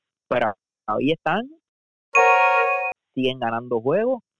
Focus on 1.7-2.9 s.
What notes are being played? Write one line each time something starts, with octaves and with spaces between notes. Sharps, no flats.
A#4 C5 C#5 F#5 C#6 D#7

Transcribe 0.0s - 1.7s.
pero ahí están,